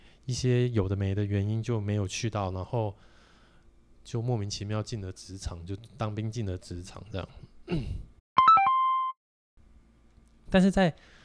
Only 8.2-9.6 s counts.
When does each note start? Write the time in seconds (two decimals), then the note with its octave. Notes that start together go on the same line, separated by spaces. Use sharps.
8.38 C6
8.48 E6
8.57 G5
8.67 C6